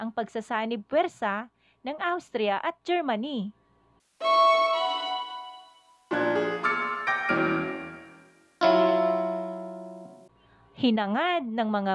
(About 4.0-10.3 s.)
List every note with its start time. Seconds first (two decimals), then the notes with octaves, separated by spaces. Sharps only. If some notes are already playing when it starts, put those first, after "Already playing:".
4.20 E5 C#6
4.75 F#5 B5
6.11 A#2 F3 D4 F#6 G#6
6.35 G#4
6.63 C6 D6 E6 F6 A6 C#7
7.07 G5 D6 G6 A#6 D7
7.29 E1 E3 C#4 F6 D7
8.61 F#3 E4 F4